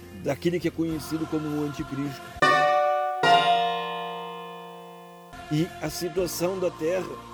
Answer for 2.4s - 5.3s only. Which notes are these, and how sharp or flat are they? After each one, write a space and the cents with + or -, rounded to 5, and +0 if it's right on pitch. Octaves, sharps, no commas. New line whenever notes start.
F#4 +0 D5 +5
F3 +0 A#4 +10